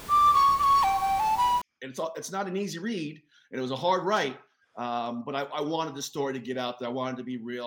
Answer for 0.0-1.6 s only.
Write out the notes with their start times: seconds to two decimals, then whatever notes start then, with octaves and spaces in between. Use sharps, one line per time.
0.10 D6
0.34 C#6
0.59 D6
0.64 C#6
0.83 G5
1.01 G5
1.20 A5
1.38 B5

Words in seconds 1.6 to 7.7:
and it's it's not an easy read and it was a hard write um, but I, I, wanted the story to get out there. I wanted to be real.